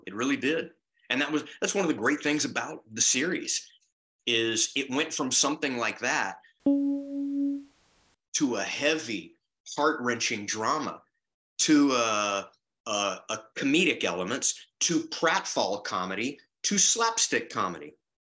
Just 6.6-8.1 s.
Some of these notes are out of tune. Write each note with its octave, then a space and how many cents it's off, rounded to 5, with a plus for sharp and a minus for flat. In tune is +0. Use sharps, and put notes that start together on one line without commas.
C#4 +20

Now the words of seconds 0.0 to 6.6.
It really did. And that was, that's one of the great things about the series is it went from something like that